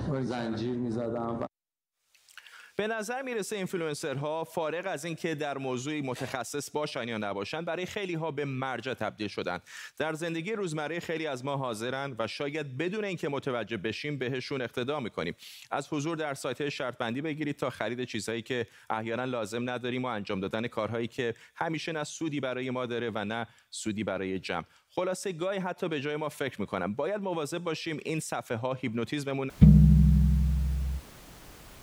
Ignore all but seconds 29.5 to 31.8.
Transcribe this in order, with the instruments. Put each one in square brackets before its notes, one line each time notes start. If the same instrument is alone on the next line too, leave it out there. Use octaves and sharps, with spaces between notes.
[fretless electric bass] C2 D#3 G3 G#3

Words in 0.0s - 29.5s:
زنجیر می‌زدم. به نظر می‌رسه اینفلوئنسرها فارغ از اینکه در موضوعی متخصص باشن یا نباشن برای خیلی ها به مرجع تبدیل شدن. در زندگی روزمره خیلی از ما حاضرن و شاید بدون اینکه متوجه بشیم بهشون اقتدا می‌کنیم. از حضور در سایت شرط بندی بگیرید تا خرید چیزهایی که احیانا لازم نداریم و انجام دادن کارهایی که همیشه نه سودی برای ما داره و نه سودی برای جمع. خلاصه گاهی حتی به جای ما فکر می‌کنم باید مواظب باشیم این صفحه ها هیپنوتیزممون